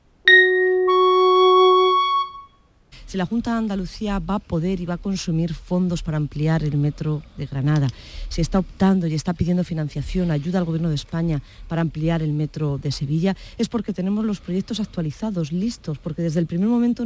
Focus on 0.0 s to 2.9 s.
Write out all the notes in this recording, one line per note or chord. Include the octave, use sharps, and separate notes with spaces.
F#4 A#6
C#6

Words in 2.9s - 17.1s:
Si la Junta de Andalucía va a poder y va a consumir fondos para ampliar el metro de Granada, si está optando y está pidiendo financiación, ayuda al Gobierno de España para ampliar el metro de Sevilla, es porque tenemos los proyectos actualizados, listos, porque desde el primer momento